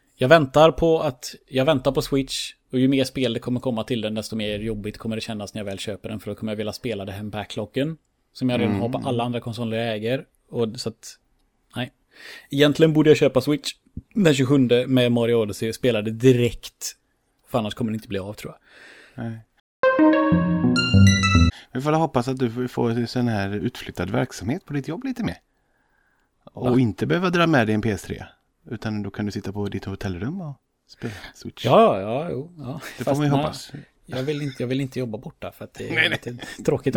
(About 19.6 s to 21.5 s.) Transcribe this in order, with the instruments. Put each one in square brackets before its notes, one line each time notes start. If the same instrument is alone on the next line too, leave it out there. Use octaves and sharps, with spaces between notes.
[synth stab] C5
D#4
C#5
F2
B2
F6
G2
B6
E6
E2